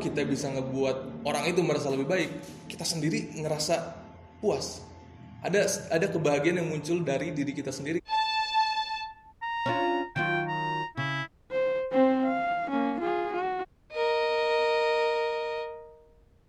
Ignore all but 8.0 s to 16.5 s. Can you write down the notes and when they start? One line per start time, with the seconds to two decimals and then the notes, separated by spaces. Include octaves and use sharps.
8.10 A5
9.43 A#5
9.66 C#4 D4 F4
10.16 D#3 F#3 F4 G5
10.48 A#5
10.97 C#3 E4
11.51 C5
11.92 C4 C5
12.25 F5
12.70 A#3 C#4
13.00 F4 G#4
13.32 F#4
13.92 A#4 D#5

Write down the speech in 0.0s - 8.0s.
kita bisa ngebuat orang itu merasa lebih baik kita sendiri ngerasa puas ada ada kebahagiaan yang muncul dari diri kita sendiri